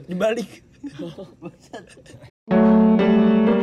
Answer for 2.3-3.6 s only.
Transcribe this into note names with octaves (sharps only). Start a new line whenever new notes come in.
F#3 A3
G3 A3
G3 A#3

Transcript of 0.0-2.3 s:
Dibalik.